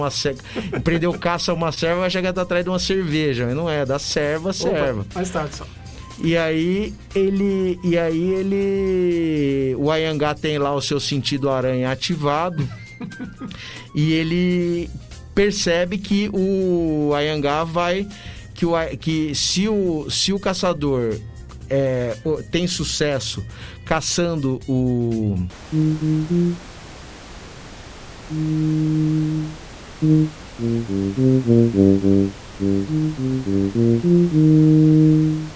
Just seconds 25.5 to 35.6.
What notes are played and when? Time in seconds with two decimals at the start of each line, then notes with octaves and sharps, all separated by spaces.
25.72 D#3
26.01 D#3
26.30 F3
28.31 D#3
30.02 D#3
30.59 A#2
30.88 G2
31.17 C3
31.46 A#2
31.74 G2
32.03 G2
32.61 G2
32.89 D#3
33.18 C3
33.46 G2
33.75 A#2
34.04 F3
34.33 D#3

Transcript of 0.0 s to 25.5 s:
uma serva. Empreendeu caça a uma serva, vai achar que tá atrás de uma cerveja. Mas não é, da serva, serva. Opa, mais tarde só. E aí ele. E aí ele. O Ayangá tem lá o seu sentido aranha ativado. e ele percebe que o Ayangá vai. Que, o, que se, o, se o caçador é, tem sucesso caçando o